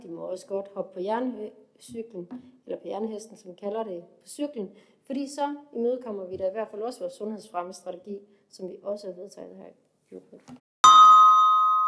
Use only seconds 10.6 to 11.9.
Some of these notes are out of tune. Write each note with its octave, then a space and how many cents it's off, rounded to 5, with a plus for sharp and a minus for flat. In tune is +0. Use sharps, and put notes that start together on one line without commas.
C6 +0 D#6 +20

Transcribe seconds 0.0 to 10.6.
De må også godt hoppe på jerncyklen, eller på jernhesten, som vi kalder det, på cyklen. Fordi så imødekommer vi da i hvert fald også vores sundhedsfremmestrategi, som vi også har vedtaget her i